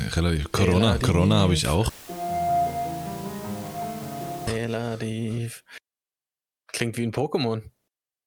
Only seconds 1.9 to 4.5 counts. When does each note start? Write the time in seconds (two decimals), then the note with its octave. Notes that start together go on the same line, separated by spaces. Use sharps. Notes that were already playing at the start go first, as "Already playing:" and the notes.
2.09 F3 F5
2.29 E2
2.48 C#3
2.66 A#3
2.85 E3
3.05 G3
3.24 G#3 D#5
3.44 G#2
3.53 F5
3.63 D#3
3.82 A3
4.01 C#3
4.21 F3